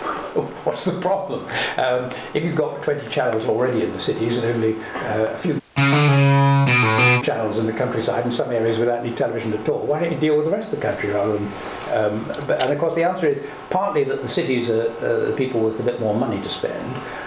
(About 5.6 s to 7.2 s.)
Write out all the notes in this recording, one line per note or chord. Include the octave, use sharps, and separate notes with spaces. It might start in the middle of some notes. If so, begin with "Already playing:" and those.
C#3
D3
C#3
B2
A2
B2